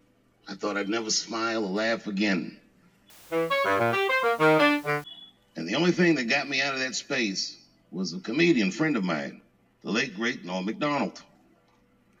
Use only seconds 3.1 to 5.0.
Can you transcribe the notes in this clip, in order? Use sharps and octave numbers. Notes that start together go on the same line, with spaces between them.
E3
C#5
G2
A#2
G4
C5
A#3
D#3
D4
D3